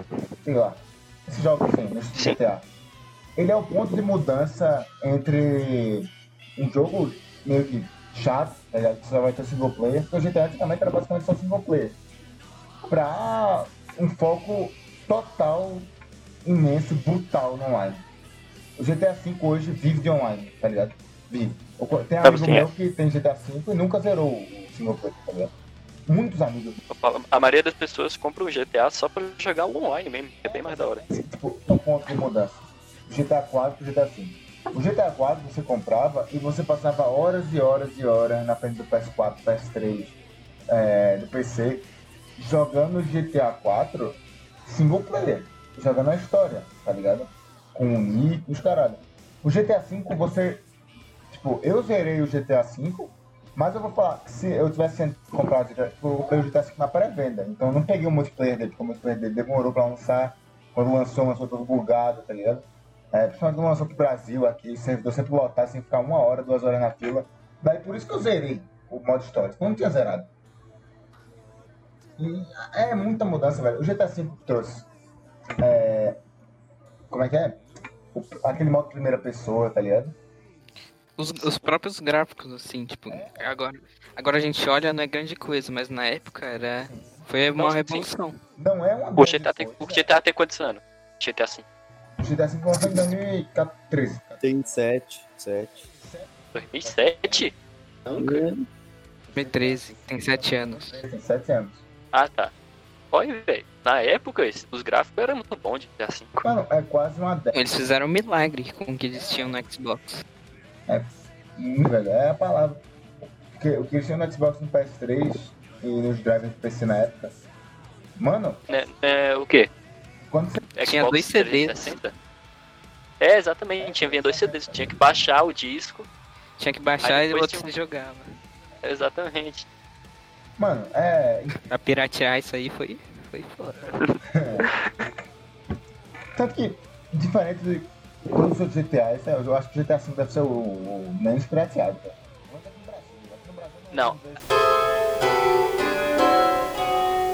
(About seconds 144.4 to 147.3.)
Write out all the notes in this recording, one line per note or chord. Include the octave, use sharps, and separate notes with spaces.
G#4 A4 C5 E5
F#4 G4 A4 B4
G#3 D4 G#4
E4 F#4 C5 C#5
F#4 G#4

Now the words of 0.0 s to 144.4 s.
sei lá. Esses jogos assim, no. GTA. Ele é o ponto de mudança entre um jogo meio que chato, tá ligado? Que só vai ter single player, porque o GTA antigamente era basicamente só single player. Pra um foco total, imenso, brutal no online. O GTA V hoje vive de online, tá ligado? Vive. Eu Tem amigo quem é? meu que tem GTA V e nunca zerou o single player, tá ligado? Muitos amigos. A maioria das pessoas compra o GTA só pra jogar o online mesmo, que é bem mais da hora. Tipo, é um ponto de mudança. GTA 4 e o GTA 5. O GTA 4 você comprava e você passava horas e horas e horas na frente do PS4, PS3, é, do PC, jogando GTA 4 single player, jogando a história, tá ligado? Com o Nick, os caralho. O GTA 5 você. Tipo, eu zerei o GTA 5, mas eu vou falar se eu tivesse comprado tipo, eu o GTA 5 na pré-venda, então eu não peguei o multiplayer dele, porque o multiplayer dele demorou pra lançar. Quando lançou, lançou todo bugado, tá ligado? É, principalmente quando lançou pro Brasil aqui, servidor sempre lotado, sem ficar uma hora, duas horas na fila. Daí por isso que eu zerei o modo história, eu não tinha zerado. E é muita mudança, velho. O GTA V trouxe. é, como é que é? O- aquele modo primeira pessoa, tá ligado? Os, os próprios gráficos, assim, tipo, agora, agora a gente olha, não é grande coisa, mas na época era. Foi uma sim. revolução. Não é uma O grande GTA tem, o. GTA tem quantos anos? GTA V. O GTA V lançou em 2013. Tem sete, sete. 2007? Não, né? 2013, tem 7 anos. Tem 7 anos. Ah, tá. Olha, velho, na época os gráficos eram muito bons de GTA V. Mano, é quase uma década. Eles fizeram um milagre com o que eles tinham no Xbox. Hum, velho, é a palavra. Porque o que eles tinham no Xbox no PS3 e nos drivers do PC na época. Mano, Né, é, o quê? quando você. Tinha dois CDs. 360? É, exatamente, tinha vinha dois CDs, tinha que baixar o disco Tinha que baixar e o depois outro tinha jogava. Exatamente. Mano, é. Pra piratear isso aí foi, foi foda. Tanto que, diferente de todos os é, eu acho que o GTA V deve ser o, o menos pirateado. cara. Não,